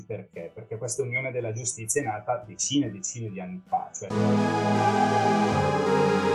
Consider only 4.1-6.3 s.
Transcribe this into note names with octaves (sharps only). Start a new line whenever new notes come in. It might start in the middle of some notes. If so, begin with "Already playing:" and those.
Already playing: A2 E3 G#3 B3
G#4 G#5
G4 G5
G#4 G#5
F#2 D3 G3 C4 G#4 G#5
A#4 A#5